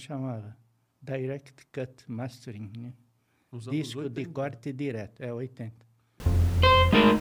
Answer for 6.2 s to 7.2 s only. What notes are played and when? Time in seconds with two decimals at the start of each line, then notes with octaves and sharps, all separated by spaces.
6.26 E1 F2
6.63 C5
6.93 G#3 A3 D#4 A#4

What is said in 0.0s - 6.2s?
chamava Direct Cut Mastering, né? Nos Disco de 80. corte direto, é 80.